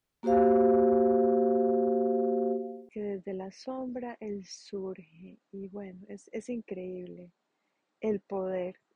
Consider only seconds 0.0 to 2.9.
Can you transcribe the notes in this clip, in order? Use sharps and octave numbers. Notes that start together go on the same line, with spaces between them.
A#3 F#4 G4 C5 F5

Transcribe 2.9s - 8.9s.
que desde la sombra él surge. Y bueno, es, es increíble el poder